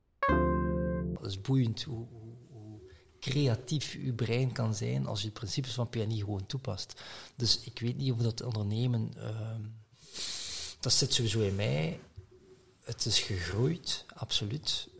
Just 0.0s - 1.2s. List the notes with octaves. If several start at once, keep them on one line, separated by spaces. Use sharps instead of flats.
C#5
D2 C3 F3 A3 C5